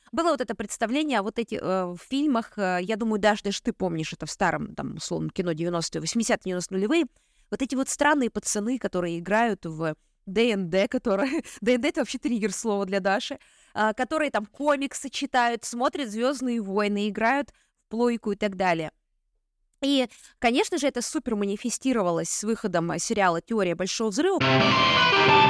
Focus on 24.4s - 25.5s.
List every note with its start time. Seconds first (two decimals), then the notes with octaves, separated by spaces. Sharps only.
24.41 C3
24.60 G#2 D5
24.72 E2 C6
24.97 B4
25.12 D#4 G4
25.28 C2 A5